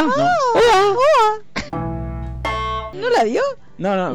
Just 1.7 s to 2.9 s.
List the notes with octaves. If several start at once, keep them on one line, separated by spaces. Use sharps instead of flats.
B1 A2 E3
A3 C7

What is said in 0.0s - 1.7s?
Ah, OA.